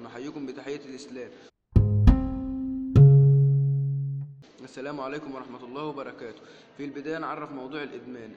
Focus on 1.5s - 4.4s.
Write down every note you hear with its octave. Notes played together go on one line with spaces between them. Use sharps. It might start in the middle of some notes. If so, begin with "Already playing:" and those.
G#2
C4
C#3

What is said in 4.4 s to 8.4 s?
السلام عليكم ورحمة الله وبركاته. في البداية نعرف موضوع الإدمان.